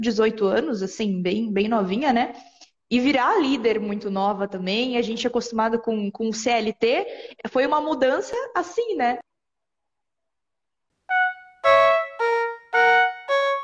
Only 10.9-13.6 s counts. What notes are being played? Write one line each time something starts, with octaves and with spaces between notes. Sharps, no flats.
F#5
C#5 E5
A#4
A#4 F#5
C#5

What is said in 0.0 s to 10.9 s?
18 anos, assim, bem, bem novinha, né? e virar líder muito nova também. A gente é acostumado com, com o CLT, foi uma mudança assim, né?